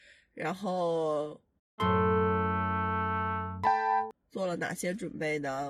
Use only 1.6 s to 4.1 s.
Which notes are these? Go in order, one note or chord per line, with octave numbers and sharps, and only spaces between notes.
F#2 A2 A3 C#4 A4 C6
A3 G5 A5 B5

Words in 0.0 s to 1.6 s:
然后